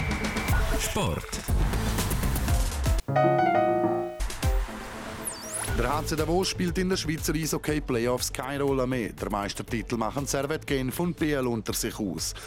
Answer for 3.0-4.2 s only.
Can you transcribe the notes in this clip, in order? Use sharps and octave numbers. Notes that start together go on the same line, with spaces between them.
C#3
D#5 F#5
F3
C2 F#5
F5
A#2 D#5 F#5
F3
A#1